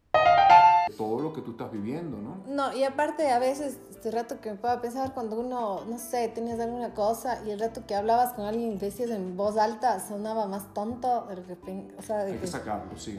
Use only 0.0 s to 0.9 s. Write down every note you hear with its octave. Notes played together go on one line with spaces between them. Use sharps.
D#5
F5
G5
F5 A5